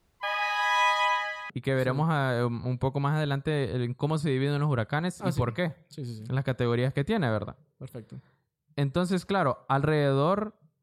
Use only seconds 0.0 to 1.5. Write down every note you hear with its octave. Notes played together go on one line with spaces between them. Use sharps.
D#5 G#5 B5